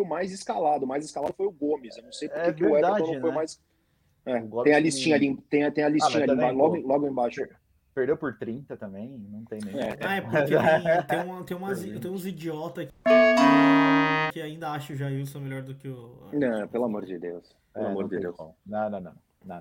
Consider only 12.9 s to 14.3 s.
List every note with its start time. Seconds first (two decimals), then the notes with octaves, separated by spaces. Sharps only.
13.06 B3 A4 C#5 E5
13.37 D#3 C#4 F5 B5 C#6